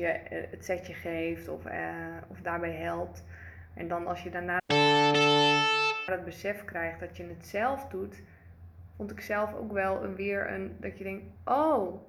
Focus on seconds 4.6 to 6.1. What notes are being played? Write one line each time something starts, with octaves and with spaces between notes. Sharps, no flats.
D3 A4
A4